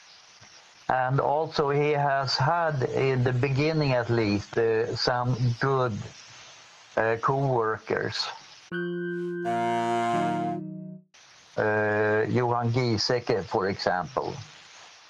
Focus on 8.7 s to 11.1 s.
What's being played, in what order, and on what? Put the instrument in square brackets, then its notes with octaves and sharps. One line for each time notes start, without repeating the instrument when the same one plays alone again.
[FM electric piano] F3 F#6 G6 [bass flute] F4
[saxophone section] A#2 [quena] F5
[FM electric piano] D#3 F#3 D#4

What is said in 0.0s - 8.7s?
And also, he has had, in the beginning at least, uh, some good uh, co workers